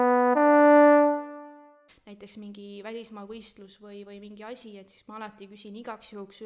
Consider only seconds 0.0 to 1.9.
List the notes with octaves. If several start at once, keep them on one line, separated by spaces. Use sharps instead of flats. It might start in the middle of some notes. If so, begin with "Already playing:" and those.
Already playing: B3
D4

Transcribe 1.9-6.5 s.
näiteks mingi välismaa võistlus või, või mingi asi, et siis ma alati küsin igaks juhuks